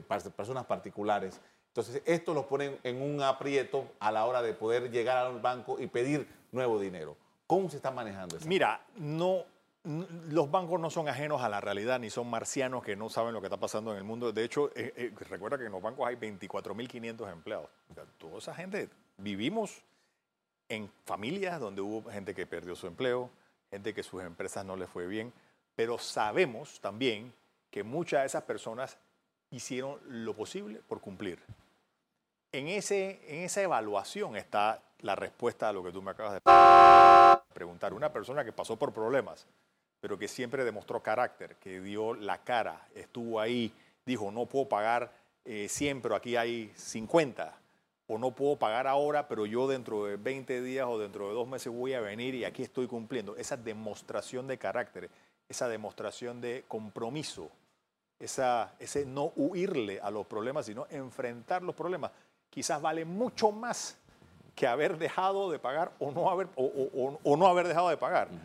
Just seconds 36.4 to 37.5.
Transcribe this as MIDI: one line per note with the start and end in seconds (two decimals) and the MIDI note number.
36.47 37.33 65
36.47 37.33 67
36.47 37.33 73
36.47 37.33 88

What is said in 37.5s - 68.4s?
preguntar. Una persona que pasó por problemas, pero que siempre demostró carácter, que dio la cara, estuvo ahí, dijo, no puedo pagar eh, 100, pero aquí hay 50, o no puedo pagar ahora, pero yo dentro de 20 días o dentro de dos meses voy a venir y aquí estoy cumpliendo. Esa demostración de carácter, esa demostración de compromiso, esa, ese no huirle a los problemas, sino enfrentar los problemas, quizás vale mucho más que haber dejado de pagar o no haber, o, no haber dejado de pagar,